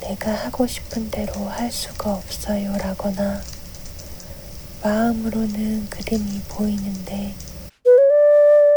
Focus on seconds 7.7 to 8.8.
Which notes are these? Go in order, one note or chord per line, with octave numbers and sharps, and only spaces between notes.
B4
C#5
D5